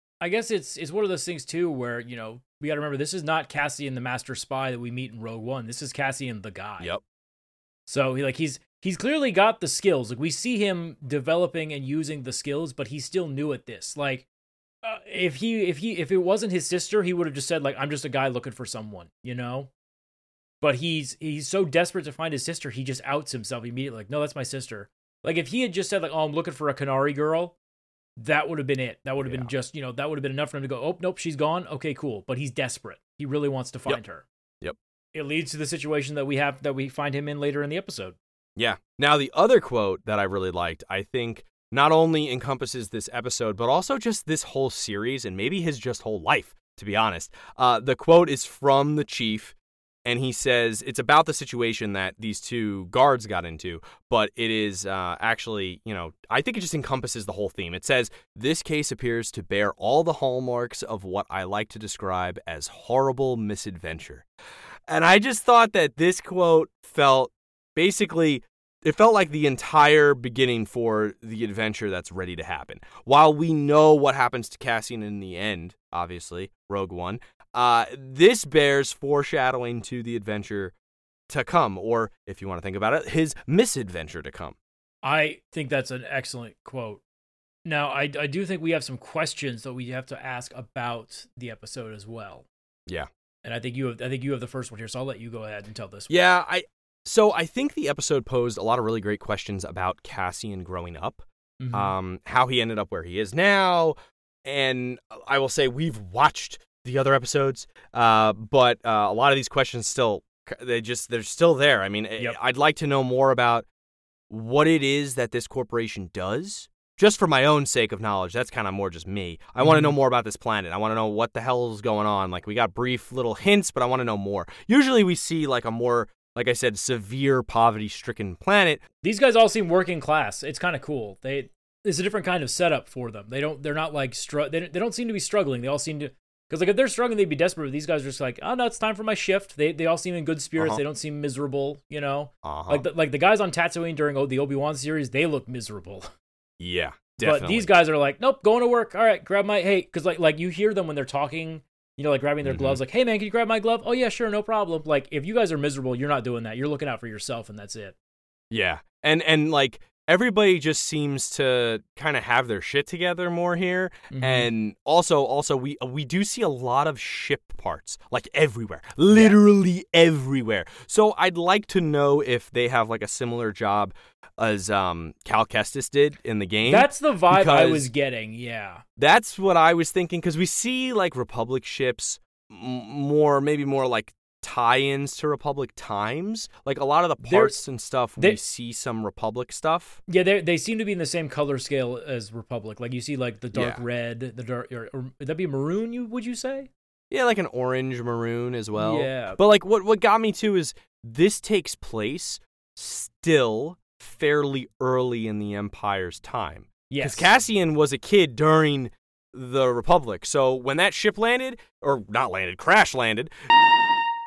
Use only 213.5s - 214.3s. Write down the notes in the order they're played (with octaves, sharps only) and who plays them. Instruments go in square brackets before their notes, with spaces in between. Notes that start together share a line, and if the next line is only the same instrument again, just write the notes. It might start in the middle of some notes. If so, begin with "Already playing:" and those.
Already playing: [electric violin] A#5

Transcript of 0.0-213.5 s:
I guess it's it's one of those things too where you know we got to remember this is not Cassian the master spy that we meet in Rogue One. This is Cassian the guy. Yep. So he like he's he's clearly got the skills. Like we see him developing and using the skills, but he's still new at this. Like uh, if he if he if it wasn't his sister, he would have just said like I'm just a guy looking for someone, you know? But he's he's so desperate to find his sister, he just outs himself immediately like, "No, that's my sister." Like if he had just said like, "Oh, I'm looking for a Kenari girl," that would have been it. That would have Yeah. been just, you know, that would have been enough for him to go, "Oh, nope, she's gone." Okay, cool. But he's desperate. He really wants to find her. Yep. It leads to the situation that we have that we find him in later in the episode. Yeah. Now, the other quote that I really liked, I think not only encompasses this episode, but also just this whole series and maybe his just whole life, to be honest. Uh, the quote is from the chief, and he says it's about the situation that these two guards got into, but it is uh, actually, you know, I think it just encompasses the whole theme. It says, This case appears to bear all the hallmarks of what I like to describe as horrible misadventure. And I just thought that this quote felt basically it felt like the entire beginning for the adventure that's ready to happen. While we know what happens to Cassian in the end, obviously, Rogue One, uh, this bears foreshadowing to the adventure to come, or if you want to think about it, his misadventure to come. I think that's an excellent quote. Now, I, I do think we have some questions that we have to ask about the episode as well. Yeah. And I think you have I think you have the first one here, so I'll let you go ahead and tell this. one. Yeah, I so I think the episode posed a lot of really great questions about Cassian growing up. Mhm. um, how he ended up where he is now. And I will say we've watched the other episodes, uh, but uh, a lot of these questions still they just they're still there. I mean, I- Yep. I'd like to know more about what it is that this corporation does. Just for my own sake of knowledge, that's kind of more just me. I want to know more about this planet. I want to know what the hell is going on. Like we got brief little hints, but I want to know more. Usually we see like a more like I said, severe poverty-stricken planet. These guys all seem working class. It's kind of cool. They it's a different kind of setup for them. They don't they're not like str- they, don't- they don't seem to be struggling. They all seem to because like if they're struggling, they'd be desperate. But these guys are just like, oh no, it's time for my shift. They they all seem in good spirits. Uh-huh. They don't seem miserable. You know, Uh-huh. like the, like the guys on Tatooine during the Obi Wan series, they look miserable. yeah, definitely. But these guys are like, nope, going to work. All right, grab my hey, because like like you hear them when they're talking, you know, like grabbing their Mhm. gloves, like, hey man, can you grab my glove? Oh yeah, sure, no problem. Like if you guys are miserable, you're not doing that. You're looking out for yourself, and that's it. Yeah. And and like everybody just seems to kind of have their shit together more here. Mhm. And also also we we do see a lot of ship parts like everywhere. Literally everywhere. So I'd like to know if they have like a similar job as um Cal Kestis did in the game. That's the vibe I was getting. Yeah. That's what I was thinking because we see like Republic ships m- more, maybe more like tie-ins to Republic times. Like a lot of the They're- parts and stuff, we see some Republic stuff. Yeah, they they seem to be in the same color scale as Republic. Like you see, like the dark Yeah. red, the dark, or, or would that be maroon? You would you say? Yeah, like an orange maroon as well. Yeah. But like what what got me too is this takes place still fairly early in the Empire's time. Yes. Because Cassian was a kid during the Republic. So when that ship landed, or not landed, crash landed,